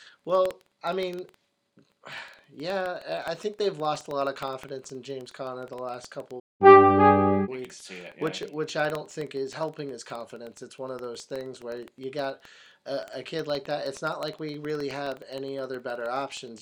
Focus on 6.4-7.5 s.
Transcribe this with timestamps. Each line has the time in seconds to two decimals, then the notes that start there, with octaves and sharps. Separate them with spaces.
6.62 G2 G3 G4
6.97 G#4